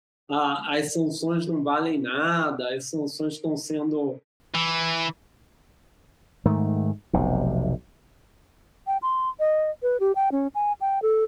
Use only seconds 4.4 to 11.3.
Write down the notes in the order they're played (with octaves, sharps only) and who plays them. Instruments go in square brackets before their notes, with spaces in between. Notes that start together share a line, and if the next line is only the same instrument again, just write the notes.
[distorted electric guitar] E3
[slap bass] G#2 D#3 A3
F1 B1 C3
[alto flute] G5
C6
D#5
B4
G4
G5
C#4
G#5
G5
A4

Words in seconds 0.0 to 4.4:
A, as sanções não valem nada, as sanções estão sendo.